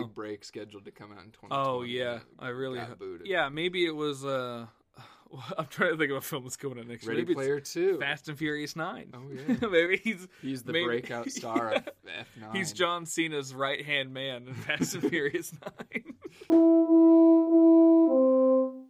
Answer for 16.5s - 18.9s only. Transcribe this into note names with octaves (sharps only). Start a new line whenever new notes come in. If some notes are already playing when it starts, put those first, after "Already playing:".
Already playing: E4
E4
E4
C4